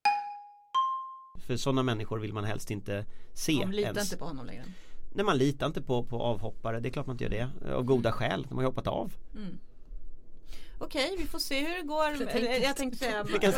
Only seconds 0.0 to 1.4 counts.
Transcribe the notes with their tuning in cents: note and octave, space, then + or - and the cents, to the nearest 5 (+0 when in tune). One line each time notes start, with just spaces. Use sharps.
G#5 -20
C6 +15